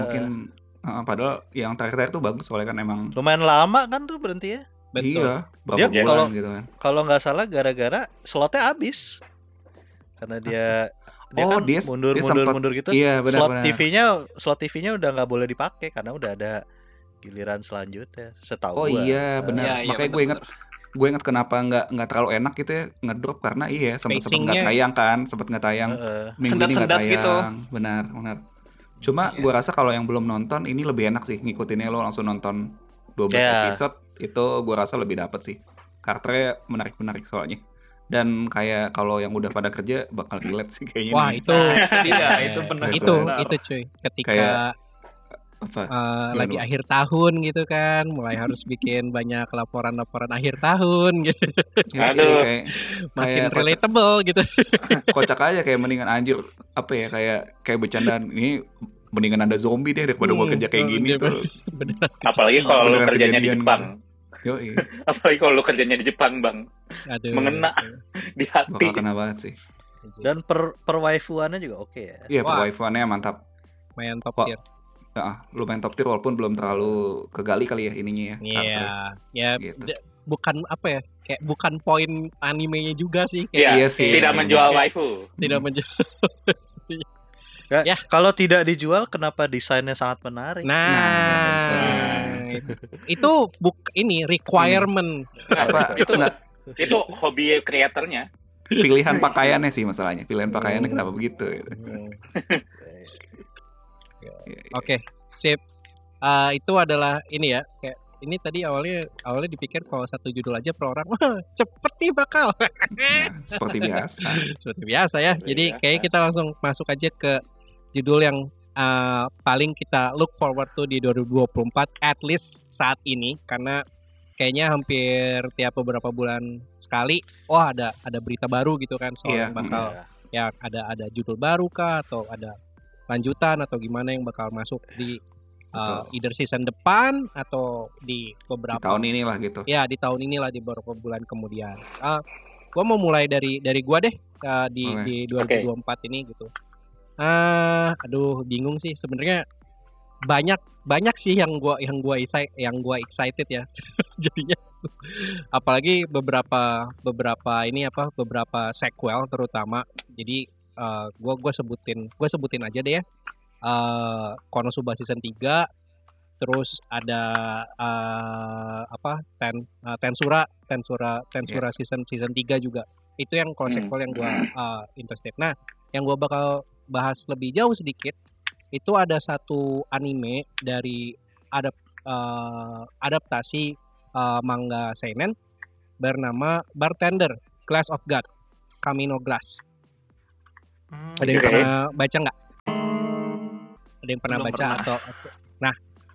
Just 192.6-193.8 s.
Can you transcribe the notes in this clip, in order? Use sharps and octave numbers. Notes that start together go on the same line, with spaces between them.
D#3 G#3 A3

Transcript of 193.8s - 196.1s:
Ada yang pernah Belum baca pernah. atau, atau- nah